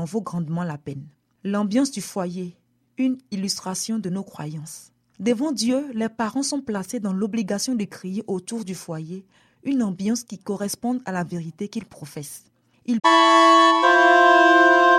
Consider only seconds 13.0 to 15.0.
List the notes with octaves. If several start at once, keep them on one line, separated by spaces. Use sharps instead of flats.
E4 A5 B5 C#6
E4 F4 C5